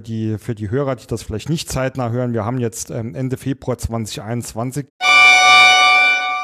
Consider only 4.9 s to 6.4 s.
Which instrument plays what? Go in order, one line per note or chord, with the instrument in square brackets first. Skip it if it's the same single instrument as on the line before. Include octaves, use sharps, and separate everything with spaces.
[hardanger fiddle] F#5 D6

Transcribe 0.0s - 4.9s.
die, für die Hörer, die das vielleicht nicht zeitnah hören. Wir haben jetzt ähm, Ende Februar 2021,